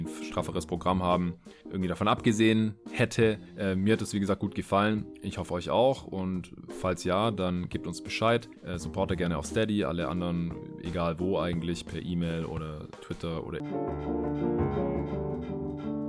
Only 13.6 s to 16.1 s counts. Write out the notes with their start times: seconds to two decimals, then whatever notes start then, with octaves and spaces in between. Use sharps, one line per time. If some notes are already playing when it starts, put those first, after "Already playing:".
Already playing: D3
13.70 G3 C#4 F4 A4
13.87 D2
14.06 D3 F3 A#3
14.24 D3
14.41 F3 A#3
14.58 C#2
14.76 C#3 F3 C#4
14.95 D2
15.12 D3 G3
15.30 E2
15.48 D3 G3
15.65 D3
15.83 A3 D4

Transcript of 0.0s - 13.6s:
ein strafferes Programm haben, irgendwie davon abgesehen hätte. Äh, mir hat es wie gesagt gut gefallen. Ich hoffe euch auch und falls ja, dann gebt uns Bescheid. Äh, supporte gerne auf Steady, alle anderen, egal wo eigentlich, per E-Mail oder Twitter oder